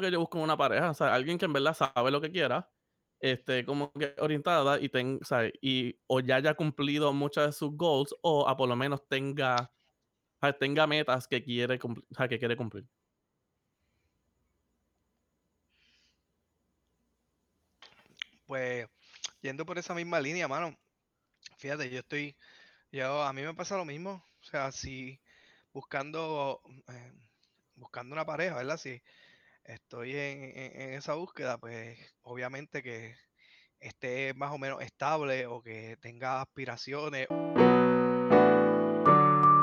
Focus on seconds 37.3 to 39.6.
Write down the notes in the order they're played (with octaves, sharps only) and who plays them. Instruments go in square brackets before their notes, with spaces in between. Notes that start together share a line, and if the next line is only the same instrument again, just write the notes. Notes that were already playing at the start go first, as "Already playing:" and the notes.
Already playing: [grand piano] E3 D4
B2 F#3 B3
A2 E3 B3 D4 F#4
[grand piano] D3 F#3 D4 [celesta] D6
[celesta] D6